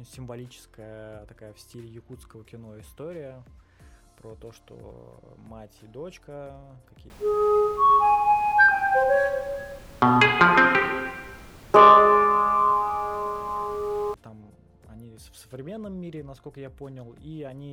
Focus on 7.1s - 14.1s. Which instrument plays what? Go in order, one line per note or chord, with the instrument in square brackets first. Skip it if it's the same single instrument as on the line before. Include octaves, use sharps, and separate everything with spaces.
[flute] G#4
C#6
G#5
G#5
G6
G5
C5
C#5
[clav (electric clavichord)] B2
G#4
F3
C4
G4
[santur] G#3 D5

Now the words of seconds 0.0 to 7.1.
символическая, такая в стиле якутского кино история. про то, что мать и дочка, какие